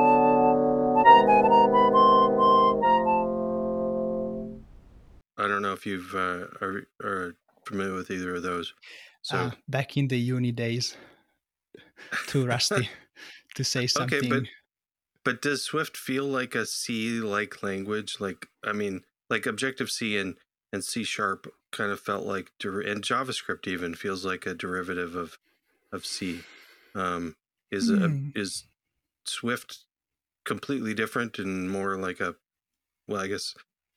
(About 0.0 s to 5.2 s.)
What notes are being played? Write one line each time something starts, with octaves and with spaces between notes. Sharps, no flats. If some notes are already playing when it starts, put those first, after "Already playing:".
Already playing: D3 F#3 B3 A5
A5
C3 D#3 G#3 B3 A#5
G#5
A5
A#5
B5
C6
C6
C3 F3 A3 A#5
A5